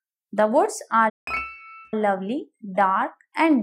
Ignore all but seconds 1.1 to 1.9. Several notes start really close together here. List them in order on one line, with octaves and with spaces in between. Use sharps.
D#7 E6 C#7 E7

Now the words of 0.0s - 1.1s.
the woods are